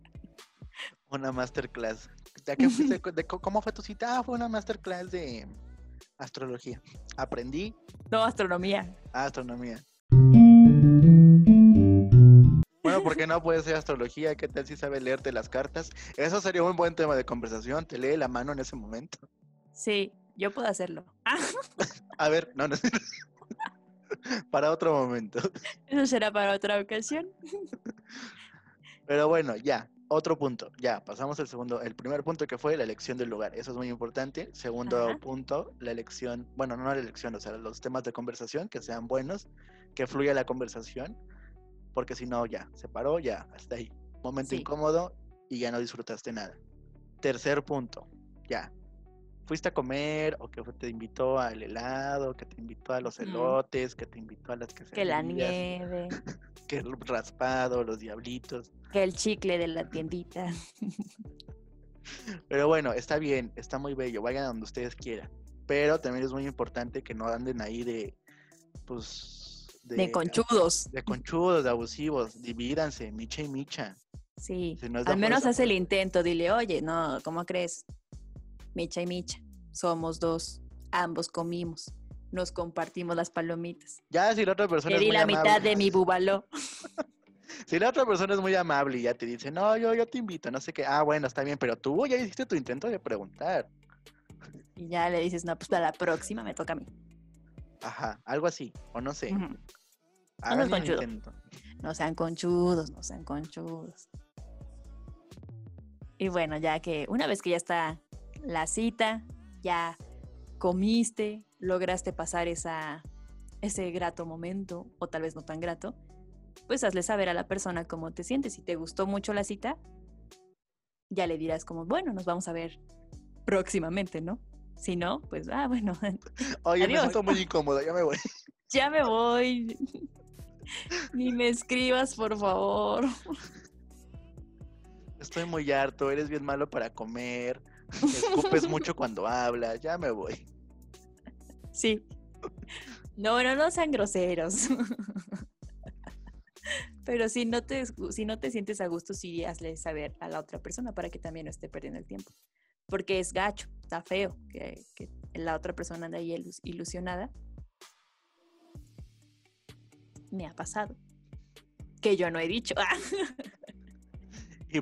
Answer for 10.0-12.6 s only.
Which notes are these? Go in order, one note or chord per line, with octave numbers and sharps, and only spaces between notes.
C3
A#3
D3
D3
E3
A3
G2
B2
D#2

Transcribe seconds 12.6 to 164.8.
Bueno, ¿por qué no puede ser astrología? ¿Qué tal si sabe leerte las cartas? Eso sería un buen tema de conversación. Te lee la mano en ese momento. Sí, yo puedo hacerlo. A ver, no, no. para otro momento. Eso será para otra ocasión. Pero bueno, ya, otro punto. Ya, pasamos al segundo. El primer punto que fue la elección del lugar. Eso es muy importante. Segundo punto, la elección, bueno, no la elección, o sea, los temas de conversación que sean buenos, que fluya la conversación, porque si no, ya, se paró, ya, hasta ahí. Momento incómodo y ya no disfrutaste nada. Tercer punto, ya, fuiste a comer o que te invitó al helado, que te invitó a los elotes, que te invitó a las que Que la nieve. que el raspado, los diablitos. Que el chicle de la tiendita. Pero bueno, está bien, está muy bello, vayan a donde ustedes quieran. Pero también es muy importante que no anden ahí de, pues... De, conchudos. De conchudos, de abusivos. Divídanse, micha y micha. Sí, al menos haz el intento, dile, oye, no, ¿cómo crees? Micha y Micha. Somos dos. Ambos comimos. Nos compartimos las palomitas. Ya, si la otra persona es muy la mitad de mi búbalo. si la otra persona es muy amable y ya te dice, no, yo, yo te invito, no sé qué. Ah, bueno, está bien, pero tú ya hiciste tu intento de preguntar. Y ya le dices, no, pues para la próxima me toca a mí. Ajá, algo así, o no sé. no, no sean conchudos, no sean conchudos. Y bueno, ya que una vez que ya está la cita, ya comiste, lograste pasar esa, ese grato momento, o tal vez no tan grato, pues hazle saber a la persona cómo te sientes. Si te gustó mucho la cita, ya le dirás como, bueno, nos vamos a ver próximamente, ¿no? Si no, pues, ah, bueno. Oye, me siento muy incómodo, ya me voy. Ya me voy. Ni me escribas, por favor. Estoy muy harto, eres bien malo para comer. Escupes mucho cuando hablas, ya me voy. Sí, No, no, no sean groseros. Pero si no te, si no te sientes a gusto, sí hazle saber a la otra persona para que también no esté perdiendo el tiempo. Porque es gacho, está feo que, que la otra persona anda ahí ilus- ilusionada. Me ha pasado. Que yo no he dicho. Y